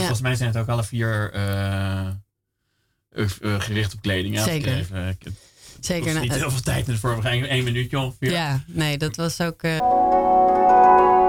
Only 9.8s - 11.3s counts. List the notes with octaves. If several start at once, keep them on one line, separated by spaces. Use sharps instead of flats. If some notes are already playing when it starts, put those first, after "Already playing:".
Already playing: A2 B3
F#3 C#4
F#3 F#4 A4
A2
G#4
F#3 F#4 A4
G#4 B4
F#3
G#4 B4
F#3 A4 C#5